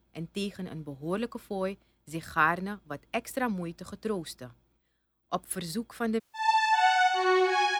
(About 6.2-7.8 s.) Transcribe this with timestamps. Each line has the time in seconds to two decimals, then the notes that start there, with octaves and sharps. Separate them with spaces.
6.32 A5
6.71 F#5
7.13 F#4
7.44 G#5